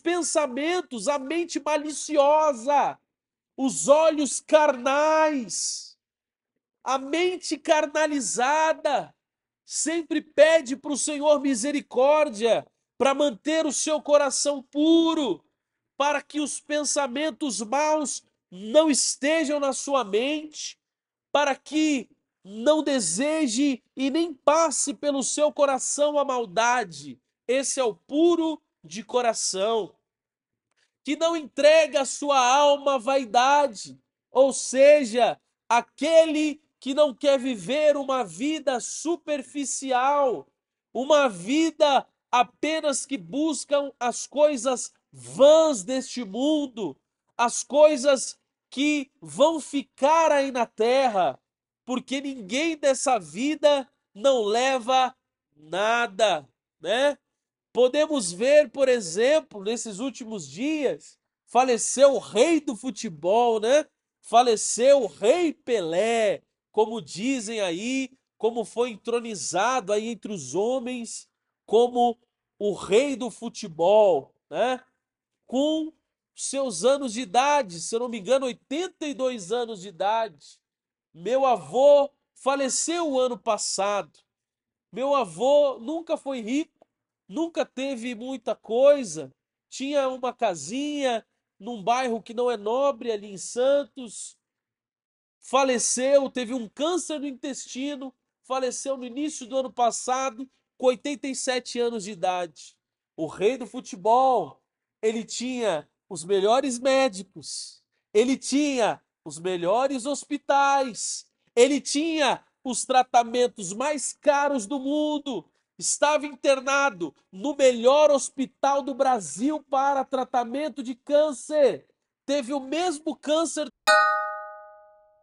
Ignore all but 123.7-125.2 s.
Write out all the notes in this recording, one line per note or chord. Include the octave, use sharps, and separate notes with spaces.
D#5 G#5 D#6 F#6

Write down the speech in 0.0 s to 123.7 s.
pensamentos, a mente maliciosa, os olhos carnais, a mente carnalizada, sempre pede para o Senhor misericórdia para manter o seu coração puro, para que os pensamentos maus não estejam na sua mente, para que não deseje e nem passe pelo seu coração a maldade, esse é o puro de coração, que não entrega a sua alma à vaidade, ou seja, aquele que não quer viver uma vida superficial, uma vida apenas que buscam as coisas vãs deste mundo, as coisas que vão ficar aí na terra, porque ninguém dessa vida não leva nada, né? Podemos ver, por exemplo, nesses últimos dias, faleceu o rei do futebol, né? Faleceu o rei Pelé, como dizem aí, como foi entronizado aí entre os homens como o rei do futebol, né? Com seus anos de idade, se eu não me engano, 82 anos de idade. Meu avô faleceu o ano passado. Meu avô nunca foi rico, nunca teve muita coisa, tinha uma casinha num bairro que não é nobre ali em Santos, faleceu, teve um câncer no intestino, faleceu no início do ano passado, com 87 anos de idade. O rei do futebol, ele tinha os melhores médicos, ele tinha os melhores hospitais, ele tinha os tratamentos mais caros do mundo, estava internado no melhor hospital do Brasil para tratamento de câncer. Teve o mesmo câncer